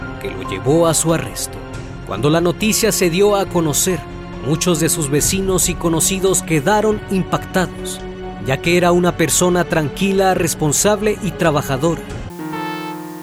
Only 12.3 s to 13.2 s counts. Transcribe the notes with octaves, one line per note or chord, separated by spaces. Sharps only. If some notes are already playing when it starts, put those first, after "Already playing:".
Already playing: F3
D#3
F3 A4